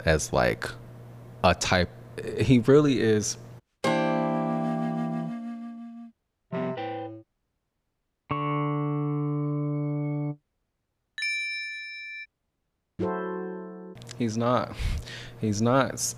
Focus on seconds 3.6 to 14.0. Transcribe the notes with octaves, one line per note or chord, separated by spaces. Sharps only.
E3 A#3 D4 E4 G4 C5
C3 F3 G3 B3
A2 B4 C5 G5
D3 C#6
A6 D7
F#3 E4 F#4 A4 C5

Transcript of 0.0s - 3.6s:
as like a type. He really is.